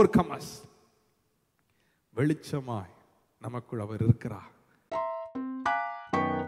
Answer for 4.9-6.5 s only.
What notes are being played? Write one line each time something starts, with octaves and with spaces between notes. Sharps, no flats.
E5 A#5 C6
C4
F5 G#5 A#5 D6 F#6 B6
F#2 D#3 B3 G5 C#6 B6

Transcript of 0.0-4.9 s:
overcome us வெளிச்சமாய் நமக்குள் அவர் இருக்கிறார்.